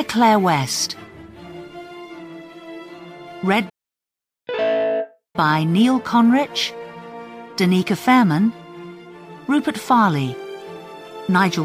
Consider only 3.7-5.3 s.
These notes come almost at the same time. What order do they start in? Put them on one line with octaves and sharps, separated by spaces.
B4 A4 E5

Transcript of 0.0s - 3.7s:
Claire West. Read